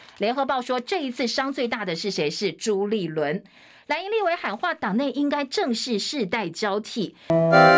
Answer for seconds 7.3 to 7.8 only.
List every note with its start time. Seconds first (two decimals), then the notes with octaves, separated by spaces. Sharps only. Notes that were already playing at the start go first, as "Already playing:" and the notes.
Already playing: E3 E4
7.52 C4 G4 D5 F5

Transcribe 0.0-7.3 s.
联合报说这一次伤最大的是谁？是朱立伦。蓝营立委喊话，党内应该正式世代交替。